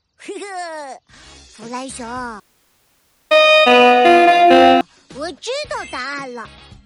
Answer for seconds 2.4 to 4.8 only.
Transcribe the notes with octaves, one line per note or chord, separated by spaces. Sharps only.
D#5
B3
F4
F4
C4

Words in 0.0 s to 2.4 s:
呵呵，弗莱熊，